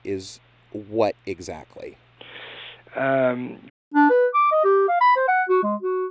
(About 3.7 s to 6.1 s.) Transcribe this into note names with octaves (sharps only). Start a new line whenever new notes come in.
D4
B4
D6
D#5
G4
F5
B5
C5
F#5
F#4
G#3
F#4